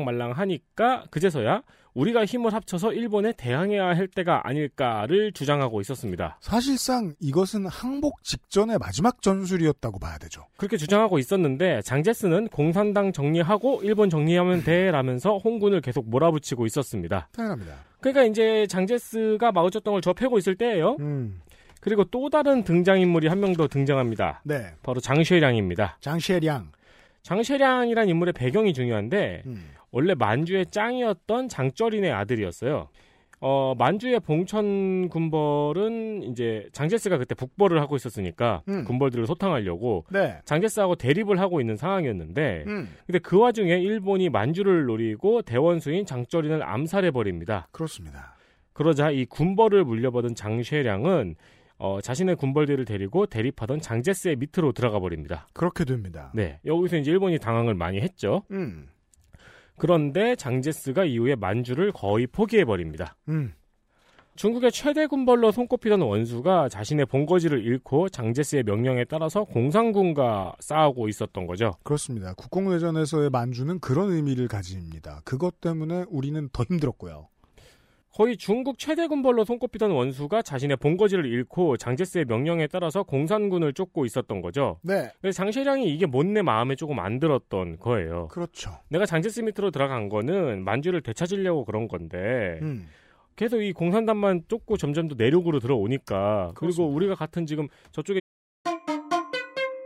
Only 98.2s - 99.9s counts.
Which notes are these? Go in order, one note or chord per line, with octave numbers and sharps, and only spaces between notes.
E4
D4
E4
B4
C5